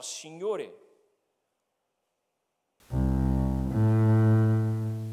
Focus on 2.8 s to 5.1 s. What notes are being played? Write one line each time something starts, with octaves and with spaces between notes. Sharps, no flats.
C2
A2